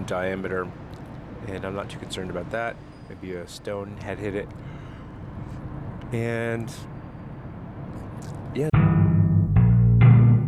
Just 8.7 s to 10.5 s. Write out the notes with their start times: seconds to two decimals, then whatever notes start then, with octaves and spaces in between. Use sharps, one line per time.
8.73 G1 G#2 E3
9.56 A#1
10.03 A#2 D3 G3 B3